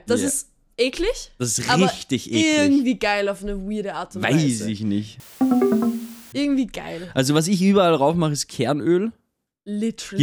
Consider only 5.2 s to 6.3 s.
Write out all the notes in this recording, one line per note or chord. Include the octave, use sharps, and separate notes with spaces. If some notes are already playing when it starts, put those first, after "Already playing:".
C4
B3
G4
A3
A#3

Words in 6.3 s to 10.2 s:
Irgendwie geil. Also, was ich überall drauf mache, ist Kernöl. Literally.